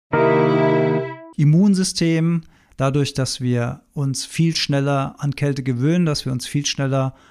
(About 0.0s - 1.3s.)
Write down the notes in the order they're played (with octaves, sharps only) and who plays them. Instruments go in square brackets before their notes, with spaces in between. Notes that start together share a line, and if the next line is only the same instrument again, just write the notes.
[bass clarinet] C3 [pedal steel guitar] D#3 A#3 D#4 [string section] E4 [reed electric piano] A#4